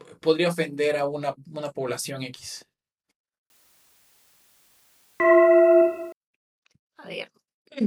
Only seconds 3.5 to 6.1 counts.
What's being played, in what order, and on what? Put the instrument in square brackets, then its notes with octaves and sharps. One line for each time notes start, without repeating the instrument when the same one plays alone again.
[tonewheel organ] F4 E5